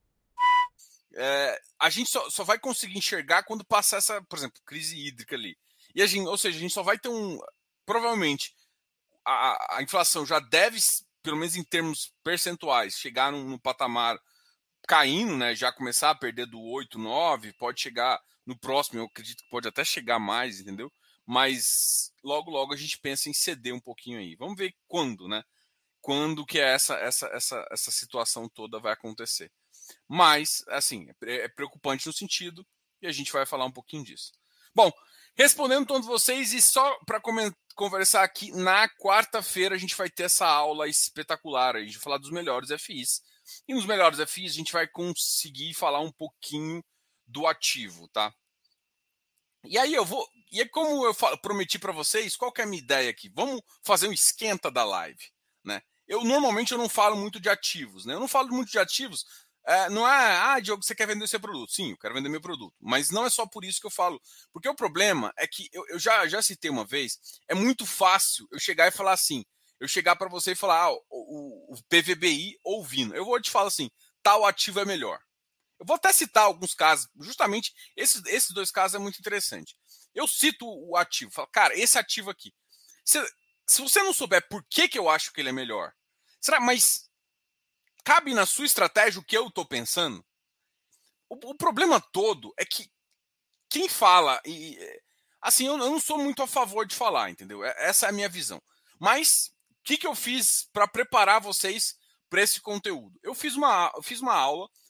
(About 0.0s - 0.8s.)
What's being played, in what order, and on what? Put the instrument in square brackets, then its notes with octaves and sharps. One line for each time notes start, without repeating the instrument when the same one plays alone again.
[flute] B5